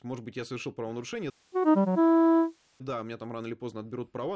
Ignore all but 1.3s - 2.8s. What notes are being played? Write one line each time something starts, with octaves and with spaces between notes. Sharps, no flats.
F#4
D#4
G3
F#3
E4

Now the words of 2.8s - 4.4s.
да, меня там рано или поздно отберут права,